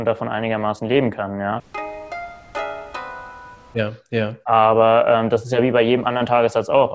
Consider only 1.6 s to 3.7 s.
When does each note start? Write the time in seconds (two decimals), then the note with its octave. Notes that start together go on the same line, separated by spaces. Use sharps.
1.74 D#4 G#4
2.12 F5
2.55 D4 G#4 A#4 E5
2.94 B3 C4 B4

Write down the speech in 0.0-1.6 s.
davon einigermaßen leben kann, ja.